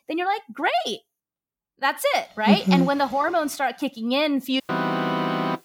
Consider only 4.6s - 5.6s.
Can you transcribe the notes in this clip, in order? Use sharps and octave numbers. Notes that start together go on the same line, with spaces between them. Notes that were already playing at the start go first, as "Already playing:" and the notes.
E3 G3 B3 C4 D#4 F#4